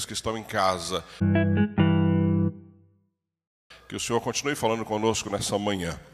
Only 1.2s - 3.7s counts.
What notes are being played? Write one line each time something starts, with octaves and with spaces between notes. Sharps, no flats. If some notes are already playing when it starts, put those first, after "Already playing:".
Already playing: G2 E3
E4
G#3
G2 E3